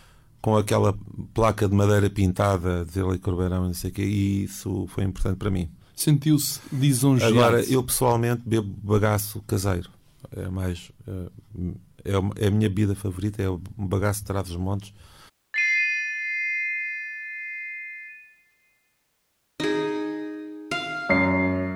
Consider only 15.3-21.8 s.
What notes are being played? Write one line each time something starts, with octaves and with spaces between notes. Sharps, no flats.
A6 C7 D#7
D#4 G#4
F5
F#2 C7